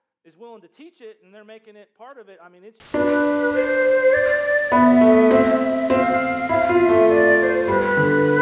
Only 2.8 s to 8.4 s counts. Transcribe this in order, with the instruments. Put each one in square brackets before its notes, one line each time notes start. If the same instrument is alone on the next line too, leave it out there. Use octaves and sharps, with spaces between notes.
[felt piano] D4 [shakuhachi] B4
[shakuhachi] C5
D5
[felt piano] B3 [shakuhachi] E5
[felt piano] A3
C4
[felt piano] C4 [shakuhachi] F5
[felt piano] E4 [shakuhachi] F5
[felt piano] F4
[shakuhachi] E5
[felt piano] A3
[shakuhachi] D5
D5
C5
[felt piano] G3 [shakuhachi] B4 C5
[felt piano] D3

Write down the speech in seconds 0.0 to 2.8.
is willing to teach it and they're making it part of it, I mean, it's